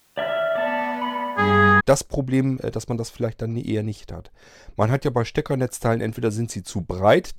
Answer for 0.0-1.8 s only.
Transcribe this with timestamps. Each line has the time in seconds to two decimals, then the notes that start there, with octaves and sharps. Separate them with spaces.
0.18 D5 E5 F6
0.55 B3 D5 A5
1.02 B5
1.38 G2 G#4